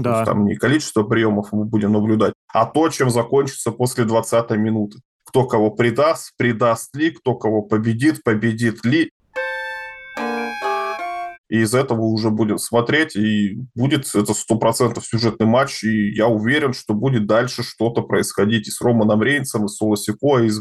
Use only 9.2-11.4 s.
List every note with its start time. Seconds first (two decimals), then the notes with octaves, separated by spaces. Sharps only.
9.36 C5 A5 G6 C#7 E7
10.17 D3 A#3 B4 G#5
10.37 D7
10.62 A3 G4 G#4
10.99 F4 F5 C#6